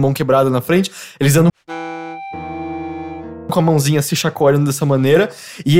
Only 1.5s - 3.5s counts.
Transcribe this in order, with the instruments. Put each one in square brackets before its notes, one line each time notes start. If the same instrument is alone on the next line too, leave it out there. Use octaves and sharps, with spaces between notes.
[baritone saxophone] E3 [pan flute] G5
[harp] E2 [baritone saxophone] D#3
[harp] A#3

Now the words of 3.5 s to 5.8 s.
com a mãozinha se chacoalhando dessa maneira, e